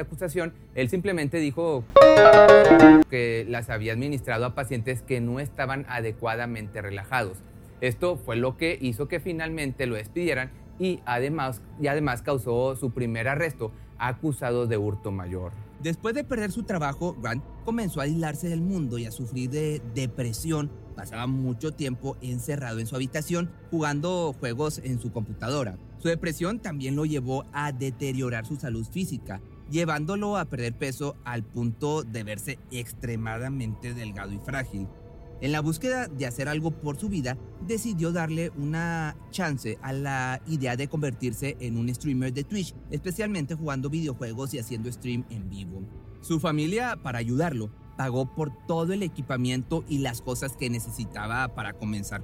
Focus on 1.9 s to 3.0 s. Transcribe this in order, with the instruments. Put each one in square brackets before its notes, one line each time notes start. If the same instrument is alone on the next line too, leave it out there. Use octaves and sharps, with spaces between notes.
[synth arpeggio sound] C#5
[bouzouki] D#4 [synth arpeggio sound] D#5
[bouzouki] G#3
[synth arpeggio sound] E5
[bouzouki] G#3 [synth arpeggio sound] D#5
[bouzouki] G#3 [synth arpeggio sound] C#5
[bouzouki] D#3
[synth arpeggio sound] E4
[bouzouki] D#3 [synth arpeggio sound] D#4